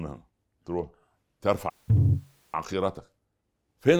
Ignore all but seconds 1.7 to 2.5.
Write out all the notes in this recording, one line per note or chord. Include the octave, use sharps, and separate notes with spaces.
F#2 A2 C#3